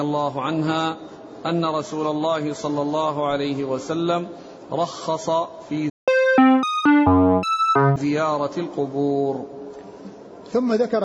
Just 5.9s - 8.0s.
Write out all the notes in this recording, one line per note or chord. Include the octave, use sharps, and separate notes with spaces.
C5
C4
D#6
D4
F#2
E6
C#3